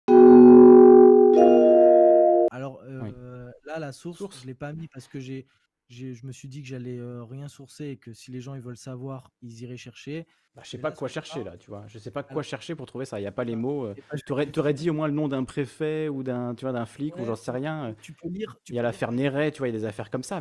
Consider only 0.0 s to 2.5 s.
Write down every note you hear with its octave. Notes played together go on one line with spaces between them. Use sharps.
B3 F#4 G#4 G5
F4 A#4 D#5 F5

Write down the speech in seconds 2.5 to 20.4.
Alors euh, là, la source, Source. je l'ai pas mis parce que j'ai, j'ai- je me suis dit que j'allais euh, rien sourcer et que si les gens ils veulent savoir, ils iraient chercher. Bah, je sais pas là, quoi chercher, pas- là, tu vois. Je sais pas quoi chercher pour trouver ça. Il n'y a pas les mots. euh, T'aurais, t'aurais dit au moins le nom d'un préfet ou d'un, tu vois, d'un flic ou Ouais, j'en sais rien. Tu peux lire. tu Il y a l'affaire Néret, tu vois, il y a des affaires comme ça,